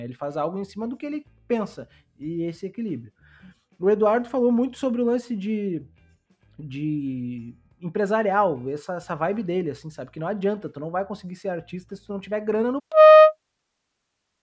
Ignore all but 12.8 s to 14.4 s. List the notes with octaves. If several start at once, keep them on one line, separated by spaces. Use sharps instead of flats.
D#5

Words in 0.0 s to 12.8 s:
Ele faz algo em cima do que ele pensa e esse equilíbrio. O Eduardo falou muito sobre o lance de, de empresarial, essa, essa vibe dele, assim, sabe? Que não adianta, tu não vai conseguir ser artista se tu não tiver grana no